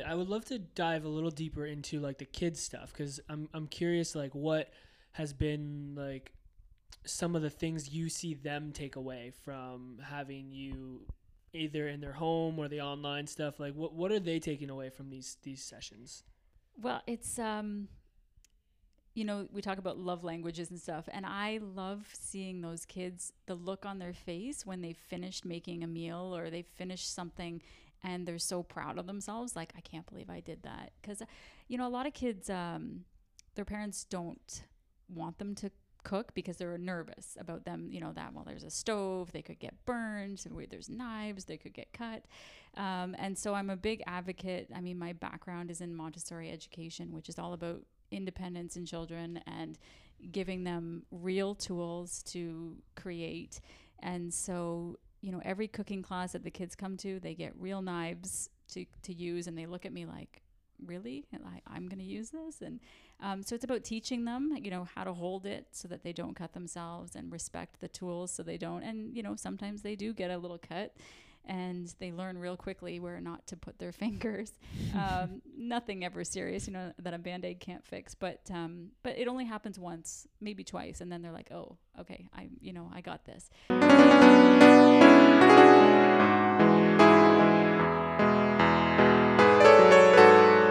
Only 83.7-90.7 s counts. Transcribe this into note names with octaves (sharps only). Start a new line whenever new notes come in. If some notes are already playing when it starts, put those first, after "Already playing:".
Already playing: G#2 F#3 B3
G#2 D4
C#4
B3 D4
C#4
F#3 B3 D4
B2 B3 D4
G#3 C#4 E4
B2 F#4
G#4
D4 F#4
G#3
G#2
E3 G#3
G#2 E4 G#4
E3 G#3
E2
B2 G#3
E2
B2 G#3
G#2 G#4 B4
D5
A4 C#5
F#3
A4 C#5
B4
G#2 F#4 A4